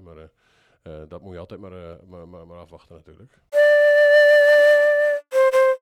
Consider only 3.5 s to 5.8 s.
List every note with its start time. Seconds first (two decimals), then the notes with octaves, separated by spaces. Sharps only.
3.54 D5
5.33 C5
5.53 C5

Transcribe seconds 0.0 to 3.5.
Maar eh, dat moet je altijd maar, maar, maar, maar afwachten natuurlijk.